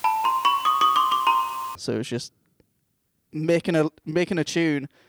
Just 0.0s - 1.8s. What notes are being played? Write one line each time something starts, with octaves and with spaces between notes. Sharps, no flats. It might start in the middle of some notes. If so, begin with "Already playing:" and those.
A5 B5
A#5 C6
B5 C#6
C#6 D#6
C#6 D#6
C6 D6
C6 D6
A#5 C6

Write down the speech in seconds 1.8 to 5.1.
So it's just making a making a tune